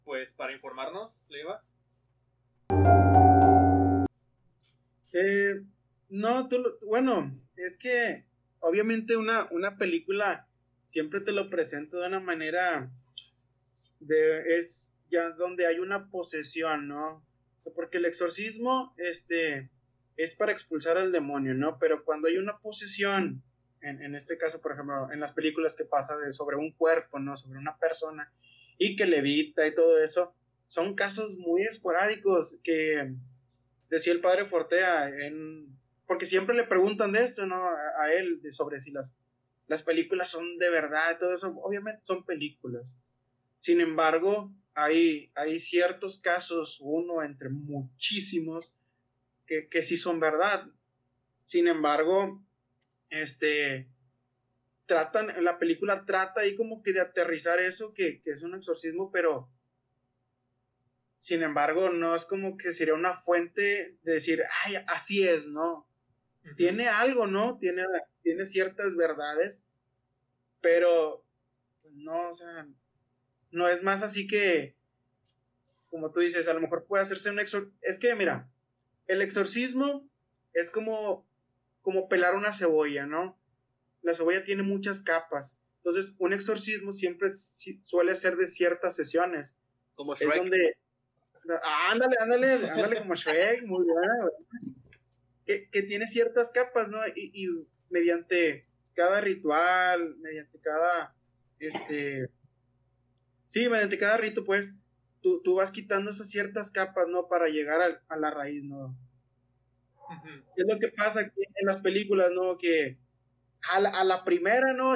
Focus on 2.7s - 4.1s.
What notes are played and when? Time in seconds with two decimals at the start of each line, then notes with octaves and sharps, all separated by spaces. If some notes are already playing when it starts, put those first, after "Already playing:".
Already playing: F#2 D4 G5
2.85 F5
3.14 F#5
3.41 F#5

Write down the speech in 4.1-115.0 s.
Eh, no, tú, bueno, es que obviamente una, una película siempre te lo presenta de una manera de, es ya donde hay una posesión, ¿no? O sea, porque el exorcismo, este, es para expulsar al demonio, ¿no? Pero cuando hay una posesión, en, en este caso, por ejemplo, en las películas que pasa sobre un cuerpo, ¿no? Sobre una persona y que levita y todo eso, son casos muy esporádicos que decía el padre Fortea porque siempre le preguntan de esto, ¿no? A, él sobre si las las películas son de verdad, todo eso, obviamente son películas. Sin embargo, hay, hay ciertos casos, uno entre muchísimos, que, que sí son verdad. Sin embargo, este, tratan, la película trata ahí como que de aterrizar eso, que, que es un exorcismo, pero sin embargo, no es como que sería una fuente de decir, ay, así es, ¿no? Tiene algo, ¿no? Tiene, tiene ciertas verdades, pero pues, no, o sea, no es más así que, como tú dices, a lo mejor puede hacerse un exorcismo. Es que, mira, el exorcismo es como, como pelar una cebolla, ¿no? La cebolla tiene muchas capas. Entonces, un exorcismo siempre si- suele ser de ciertas sesiones. Como Es Shrek. donde. Ah, ándale, ándale, ándale como Shrek, muy buena, güey. que, que tiene ciertas capas, ¿no? Y, y mediante cada ritual, mediante cada, este, sí, mediante cada rito, pues, tú, tú vas quitando esas ciertas capas, ¿no? Para llegar a, a la raíz, ¿no? Ujú. Es lo que pasa aquí en las películas, ¿no? Que a la, a la primera, ¿no?